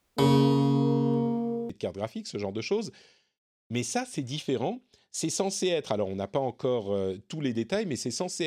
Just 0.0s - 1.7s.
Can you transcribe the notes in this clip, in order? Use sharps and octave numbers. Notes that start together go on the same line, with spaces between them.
C#3 A#3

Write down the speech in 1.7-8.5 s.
de carte graphique, ce genre de choses. Mais ça, c'est différent. C'est censé être, alors on n'a pas encore euh, tous les détails, mais c'est censé